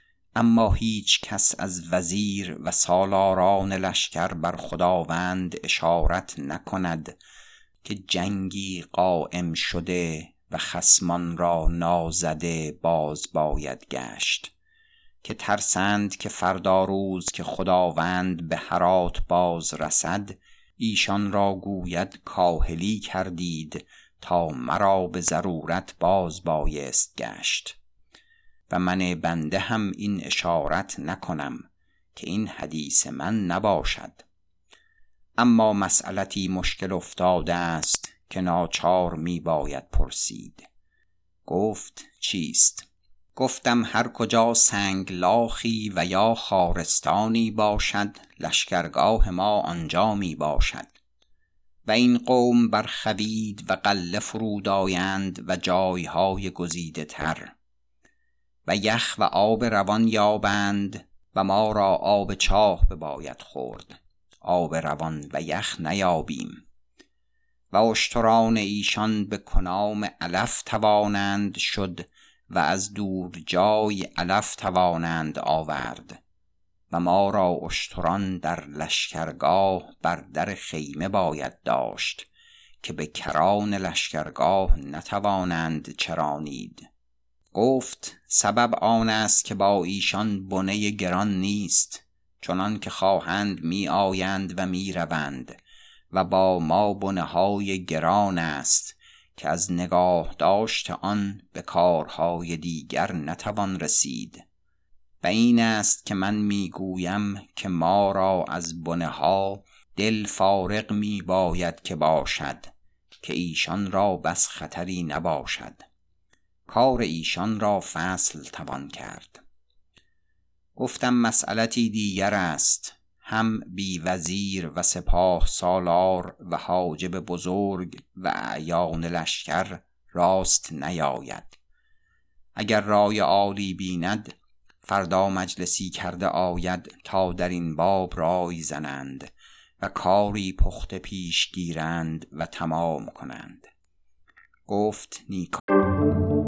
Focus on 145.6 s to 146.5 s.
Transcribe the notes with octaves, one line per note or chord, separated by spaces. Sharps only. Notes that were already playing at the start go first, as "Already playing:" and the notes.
G3 D4 G4 C5
F#2
D3 A3
F#2
D3 A3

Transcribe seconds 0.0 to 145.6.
اما هیچ کس از وزیر و سالاران لشکر بر خداوند اشارت نکند که جنگی قائم شده و خسمان را نازده باز باید گشت که ترسند که فردا روز که خداوند به هرات باز رسد ایشان را گوید کاهلی کردید تا مرا به ضرورت باز بایست گشت. و من بنده هم این اشارت نکنم که این حدیث من نباشد. اما مسئلتی مشکل افتاده است که ناچار می باید پرسید. گفت چیست؟ گفتم هر کجا سنگ لاخی و یا خارستانی باشد لشکرگاه ما آنجا می باشد. و این قوم بر خوید و قله فرود آیند و جایهای گزیده تر و یخ و آب روان یابند و ما را آب چاه بباید خورد. آب روان و یخ نیابیم. و اشتران ایشان به کنام علف توانند شد و از دور جای علف توانند آورد. و ما را اشتران در لشکرگاه بر در خیمه باید داشت که به کران لشکرگاه نتوانند چرانید. گفت سبب آن است که با ایشان بنه گران نیست چنان که خواهند می آیند و می روند و با ما بنه های گران است که از نگاه داشت آن به کارهای دیگر نتوان رسید. و این است که من می‌گویم که ما را از بنه ها دل فارغ می باید که باشد که ایشان را بس خطری نباشد. کار ایشان را فصل توان کرد. گفتم مسئلتی دیگر است. هم بی وزیر و سپاه سالار و حاجب بزرگ و اعیان لشکر راست نیاید. اگر رای عالی بیند فردا مجلسی کرده آید تا در این باب رای زنند و کاری پخته پیش گیرند و تمام کنند. گفت نیک